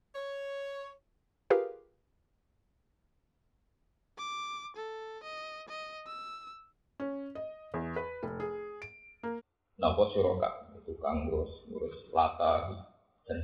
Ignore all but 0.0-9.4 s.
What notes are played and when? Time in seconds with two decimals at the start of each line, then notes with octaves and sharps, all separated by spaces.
0.15 C#5
1.50 F4 G4 G#4 A#4 B4 F5
4.18 D6
4.77 A4
5.24 D#5
5.69 D#5
6.07 E6
7.00 C#4
7.35 D#5
7.74 E2
7.96 B4
8.23 F1
8.40 G#4
8.82 D7
9.23 A#3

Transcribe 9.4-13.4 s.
napa suraka itu kang ngurus ngurus lata dan